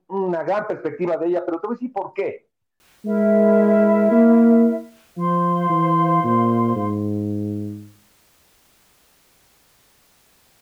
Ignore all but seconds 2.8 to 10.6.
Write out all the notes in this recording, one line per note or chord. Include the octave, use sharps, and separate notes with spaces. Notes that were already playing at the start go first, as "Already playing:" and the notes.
G#3 E4 A#4 E5
A#3
F3 C5 F5 C6
E3
A#2
G#2